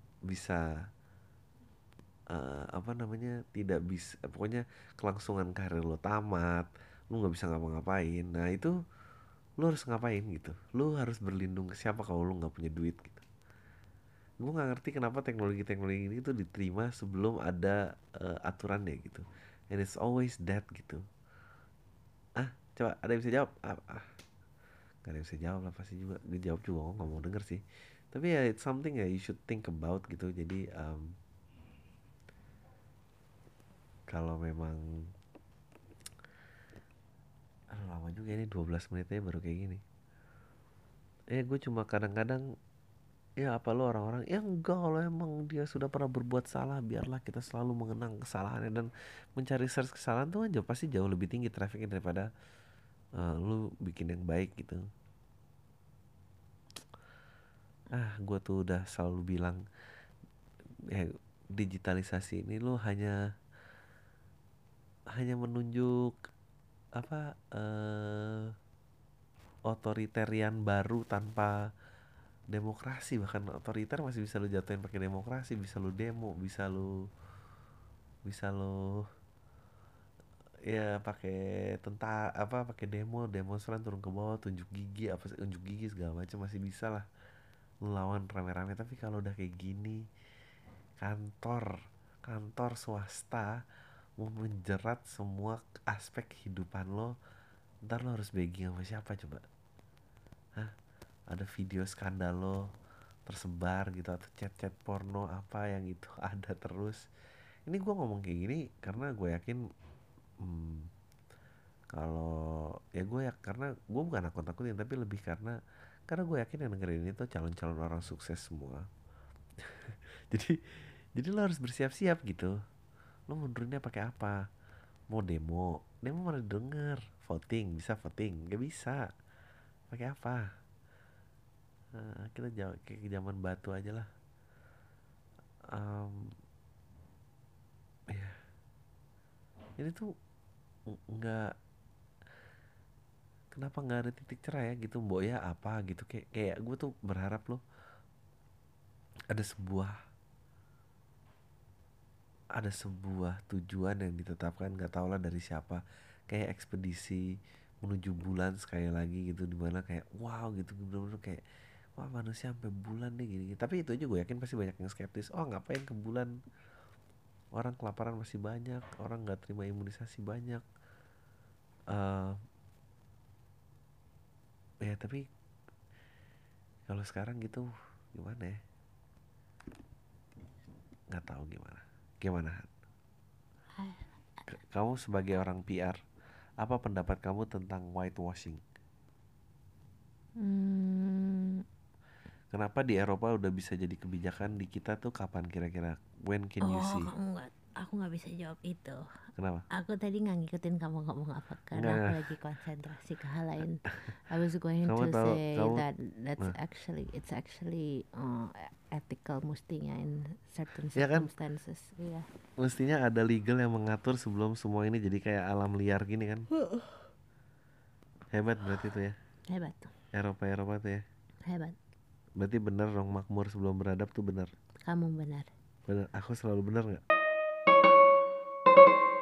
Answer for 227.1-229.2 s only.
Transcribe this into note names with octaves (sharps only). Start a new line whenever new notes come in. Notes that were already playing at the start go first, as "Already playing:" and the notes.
Already playing: D#5
C#5
C#5
C5
C#5
C5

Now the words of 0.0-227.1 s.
bisa uh, apa namanya tidak bisa pokoknya kelangsungan karir lo tamat lu nggak bisa ngapa-ngapain. Nah itu lu harus ngapain gitu? Lu harus berlindung ke siapa kalau lu nggak punya duit gitu? Gue nggak ngerti kenapa teknologi-teknologi ini tuh diterima sebelum ada uh, aturannya gitu. And it's always that gitu. Ah coba ada yang bisa jawab? Ah, ah gak ada yang bisa jawab lah pasti juga dijawab juga nggak mau denger sih. Tapi ya it's something ya you should think about gitu. Jadi um, kalau memang Aduh, lama juga ini 12 menitnya baru kayak gini. Eh gue cuma kadang-kadang ya apa lo orang-orang ya enggak kalau emang dia sudah pernah berbuat salah biarlah kita selalu mengenang kesalahannya dan mencari search kesalahan tuh aja pasti jauh lebih tinggi trafficnya daripada uh, lu bikin yang baik gitu ah gue tuh udah selalu bilang ya digitalisasi ini lo hanya hanya menunjuk apa uh, otoritarian baru tanpa demokrasi. Bahkan otoriter masih bisa lo jatuhin pakai demokrasi bisa lo demo bisa lo bisa lo ya pakai tentang apa pakai demo demonstran turun ke bawah tunjuk gigi apa tunjuk gigi segala macam masih bisa lah lawan rame-rame. Tapi kalau udah kayak gini kantor kantor swasta mau menjerat semua aspek kehidupan lo ntar lo harus begging sama siapa coba? Hah? ada video skandal lo tersebar gitu atau chat-chat porno apa yang itu ada terus. Ini gue ngomong kayak gini karena gue yakin hmm, kalau ya gue ya karena gue bukan akut takutin tapi lebih karena karena gue yakin yang dengerin ini tuh calon-calon orang sukses semua. Jadi jadi lo harus bersiap-siap gitu. Lo mundurnya pakai apa? Mau demo? Demo mana denger voting? Bisa voting? Gak bisa. Pakai apa? Uh, kita jauh kayak zaman batu aja lah. Um, ya yeah. ini tuh nggak kenapa nggak ada titik cerah ya? Gitu mbok ya apa? Gitu. Kayak kayak gue tuh berharap loh ada sebuah ada sebuah tujuan yang ditetapkan nggak tau lah dari siapa. Kayak ekspedisi menuju bulan sekali lagi gitu di mana kayak wow gitu. Bener-bener kayak wah manusia sampai bulan deh gini, gini. tapi itu aja gue yakin pasti banyak yang skeptis. Oh ngapain ke bulan? Orang kelaparan masih banyak orang nggak terima imunisasi banyak uh, ya tapi kalau sekarang gitu gimana ya? Nggak tahu gimana. Gimana kamu sebagai orang PR apa pendapat kamu tentang whitewashing? Hmm, kenapa di Eropa udah bisa jadi kebijakan di kita tuh kapan kira-kira? When can you oh, see? kamu nggak, aku nggak bisa jawab itu. kenapa Aku tadi nggak ngikutin kamu ngomong apa karena aku lagi konsentrasi ke hal lain. I was going Kamu to tahu- say kamu- that that's Nah. actually it's actually uh, ethical mestinya in certain Ya kan? circumstances. Iya. mestinya ada legal yang mengatur sebelum semua ini jadi kayak alam liar gini kan hebat berarti tuh ya Hebat, Eropa Eropa tuh ya hebat. berarti bener dong makmur sebelum beradab tuh bener Kamu benar. Bener. Aku selalu bener nggak?